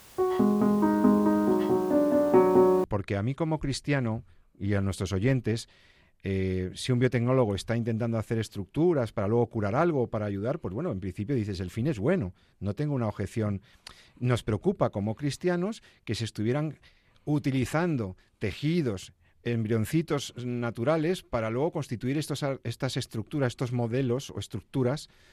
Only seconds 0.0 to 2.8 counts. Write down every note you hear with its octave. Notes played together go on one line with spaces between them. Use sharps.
F#4
G#3
G#3
D#4
G#3
D#4
F#3
F#3
D4
D4
F#3
F#3